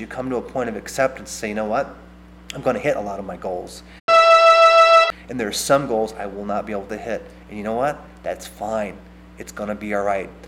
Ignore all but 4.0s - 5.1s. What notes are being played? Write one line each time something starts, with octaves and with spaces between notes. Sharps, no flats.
E5